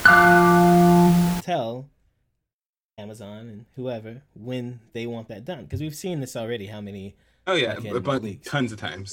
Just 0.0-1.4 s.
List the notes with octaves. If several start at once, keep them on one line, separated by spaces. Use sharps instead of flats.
F3 F5 D6 F6 F#6